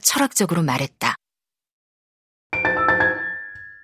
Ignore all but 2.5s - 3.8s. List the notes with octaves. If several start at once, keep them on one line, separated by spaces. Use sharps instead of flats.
D7
A6
E6
A6
G#6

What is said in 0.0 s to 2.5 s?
철학적으로 말했다.